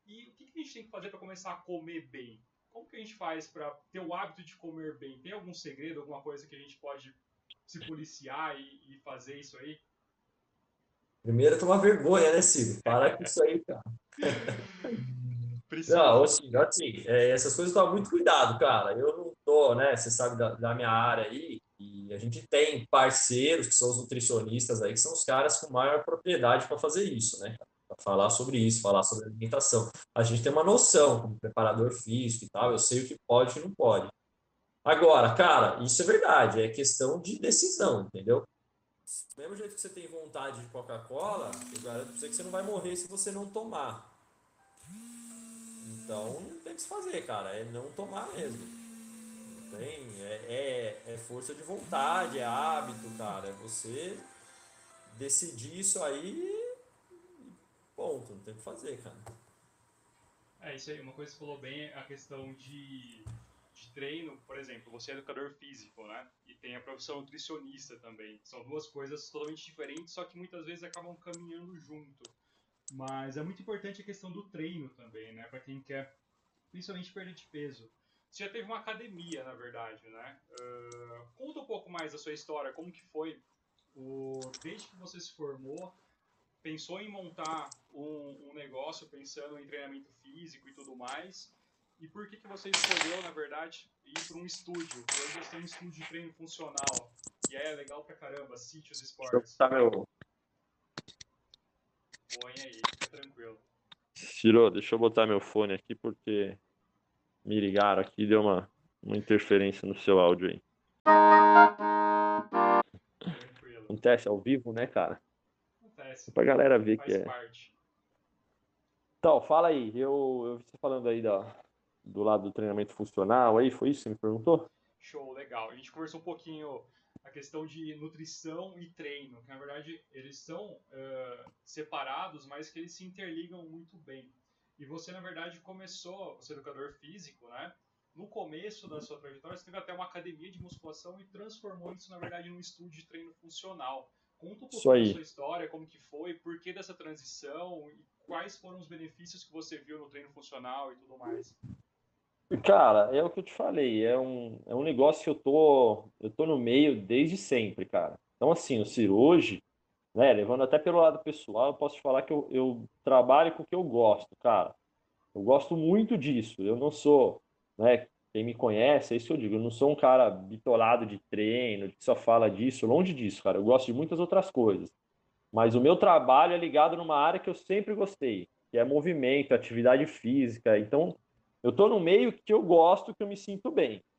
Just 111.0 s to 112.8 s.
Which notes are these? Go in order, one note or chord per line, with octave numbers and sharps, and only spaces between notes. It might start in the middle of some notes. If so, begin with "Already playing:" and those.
G#3 D#4 D#5
D#5
F5
G#3 D#4
G3 A#3 D4 F4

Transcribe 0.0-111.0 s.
E o que, que a gente tem que fazer para começar a comer bem? Como que a gente faz para ter o hábito de comer bem? Tem algum segredo, alguma coisa que a gente pode se policiar e, e fazer isso aí? Primeiro, tomar vergonha, né, Ciro? Para com isso aí, cara. Não, assim, assim é, essas coisas tomam muito cuidado, cara. Eu não tô, né? Você sabe da, da, minha área aí, e a gente tem parceiros que são os nutricionistas aí, que são os caras com maior propriedade para fazer isso, né? Para falar sobre isso, falar sobre alimentação. A gente tem uma noção, como preparador físico e tal, eu sei o que pode e não pode. Agora, cara, isso é verdade, é questão de decisão, entendeu? Do mesmo jeito que você tem vontade de Coca-Cola, eu garanto pra você que você não vai morrer se você não tomar. Então não tem que se fazer, cara. É não tomar mesmo. Não tem. É, é, é força de vontade, é hábito, cara. É você decidir isso aí e ponto. Não tem o que fazer, cara. É, isso aí. Uma coisa que você falou bem é a questão de de treino, por exemplo, você é educador físico, né? E tem a profissão nutricionista também. São duas coisas totalmente diferentes, só que muitas vezes acabam caminhando junto. Mas é muito importante a questão do treino também, né? Para quem quer, principalmente perder de peso. Você já teve uma academia, na verdade, né? Uh, conta um pouco mais da sua história, como que foi o, desde que você se formou, pensou em montar um, um negócio pensando em treinamento físico e tudo mais? E por que, que você escolheu, na verdade, ir para um estúdio? Hoje você tem um estúdio de treino funcional. E é legal pra caramba, Sítios Esportes. Tá meu. Põe aí, fica tranquilo. Tirou, deixa eu botar meu fone aqui porque me ligaram aqui e deu uma, uma interferência no seu áudio aí.